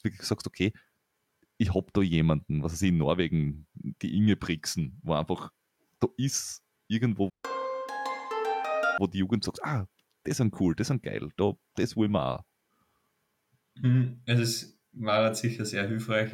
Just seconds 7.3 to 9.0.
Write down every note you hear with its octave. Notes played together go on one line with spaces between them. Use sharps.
C5
G#5
C6
A4
G5
D#5
F5